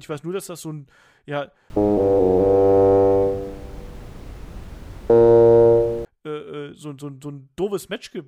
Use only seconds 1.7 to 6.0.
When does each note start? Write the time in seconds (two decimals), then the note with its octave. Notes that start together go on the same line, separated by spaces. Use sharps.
1.76 G#2
1.98 G2
2.19 F#2
2.39 G2
5.10 A#2